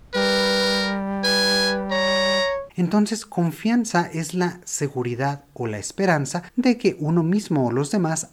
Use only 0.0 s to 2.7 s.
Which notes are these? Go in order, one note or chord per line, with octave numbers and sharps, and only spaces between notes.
G3 A#4 B4
B4 G#5
C#5 A#5